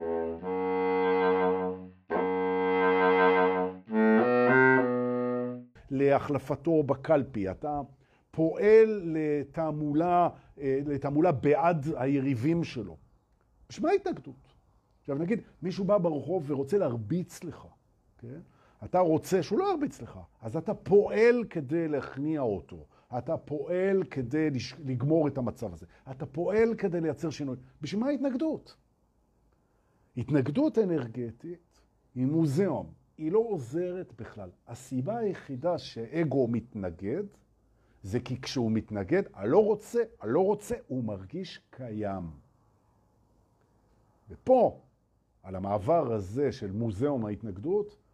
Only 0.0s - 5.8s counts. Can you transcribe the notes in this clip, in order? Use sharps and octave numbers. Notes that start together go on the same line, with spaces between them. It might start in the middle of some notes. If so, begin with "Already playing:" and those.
Already playing: E2
F#2
E2
F#2
A2
B2
C3
B2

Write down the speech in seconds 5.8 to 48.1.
להחלפתו בקלפי, אתה פועל לתעמולה, אה, לתעמולה בעד היריבים שלו. בשביל מה ההתנגדות? עכשיו נגיד, מישהו בא ברחוב ורוצה להרביץ לך, כן? אתה רוצה שהוא לא ירביץ לך, אז אתה פועל כדי להכניע אותו. אתה פועל כדי לגמור את המצב הזה. אתה פועל כדי לייצר שינוי. בשביל מה ההתנגדות? התנגדות אנרגטית היא מוזיאום. היא לא עוזרת בכלל. הסיבה היחידה שאגו מתנגד, זה כי כשהוא מתנגד, הלא רוצה, הלא רוצה, הוא מרגיש קיים. ופה, על המעבר הזה של מוזיאום ההתנגדות,